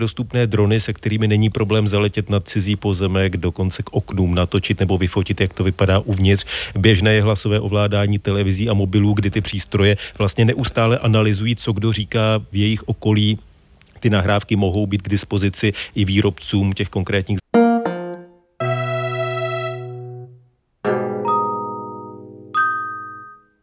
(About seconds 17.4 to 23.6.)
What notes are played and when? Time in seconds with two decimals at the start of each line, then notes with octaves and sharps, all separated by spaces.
17.54 A#3
17.85 F3
18.60 B2 E5 F#5
20.85 G#2 B2 G3
21.25 A#5 D#6
22.54 D#6 G6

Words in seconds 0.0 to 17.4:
dostupné drony, se kterými není problém zaletět nad cizí pozemek, dokonce k oknům natočit nebo vyfotit, jak to vypadá uvnitř. Běžné je hlasové ovládání televizí a mobilů, kdy ty přístroje vlastně neustále analyzují, co kdo říká v jejich okolí, ty nahrávky mohou být k dispozici i výrobcům těch konkrétních